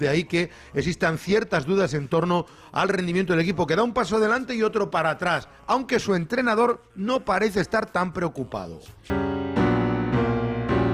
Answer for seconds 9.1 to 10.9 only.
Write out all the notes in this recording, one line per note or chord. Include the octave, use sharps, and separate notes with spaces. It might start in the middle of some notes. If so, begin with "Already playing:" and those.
Already playing: F#2 C#3 G3 C#4
A#1 A#2 F#3 B3 D4
B1 A#2 A#3
A#1 A#2 G3 C#4 F#4